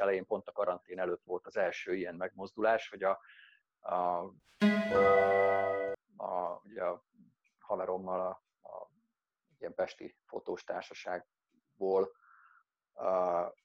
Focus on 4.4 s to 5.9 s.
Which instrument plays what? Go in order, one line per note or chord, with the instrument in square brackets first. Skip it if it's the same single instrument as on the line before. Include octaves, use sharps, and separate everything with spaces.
[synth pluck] G#3 [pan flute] E5
[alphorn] G2 [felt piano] B4 D#6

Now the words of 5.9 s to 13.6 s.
a, ugye a haverommal a, a ilyen pesti fotós társaságból a,